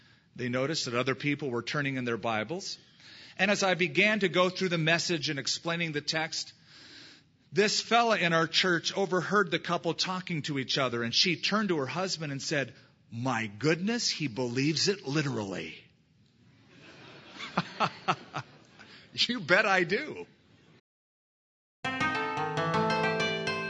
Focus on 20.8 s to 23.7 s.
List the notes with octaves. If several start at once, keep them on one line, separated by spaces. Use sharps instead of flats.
C4
D#4
A4
D#3
E3
A3
C5
G4
D5
C5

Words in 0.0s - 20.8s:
They noticed that other people were turning in their Bibles. And as I began to go through the message and explaining the text, this fella in our church overheard the couple talking to each other, and she turned to her husband and said, my goodness, he believes it literally. you bet I do.